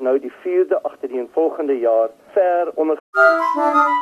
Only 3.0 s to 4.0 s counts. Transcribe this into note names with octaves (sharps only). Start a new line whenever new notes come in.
G4 E5 D#6 F6
E4
B5 C6
D4 E4
D4 D#6 F6
B5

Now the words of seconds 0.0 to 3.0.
nou die 4de agtereenvolgende jaar ver onder